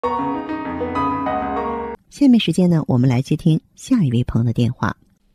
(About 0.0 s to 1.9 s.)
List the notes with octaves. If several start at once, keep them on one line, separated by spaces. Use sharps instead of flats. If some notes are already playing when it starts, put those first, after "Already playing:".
B3 A#5 C#6
C#3
D#4
D#4
F2
B3
C#3 B5 D#6
C#3
C#2 D#5 F#5
C#2
A#3 A#5 C#6